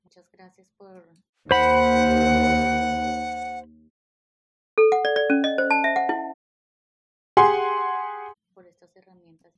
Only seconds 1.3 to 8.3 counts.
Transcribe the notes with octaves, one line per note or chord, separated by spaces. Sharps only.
D#2 C5 F#5 B5
A4
F#5
D5
D5
C#4
D#5
C5
A5
E5
F#5
E4
G4 G#4 F#5 G#5 C6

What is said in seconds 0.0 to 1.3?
Muchas gracias por,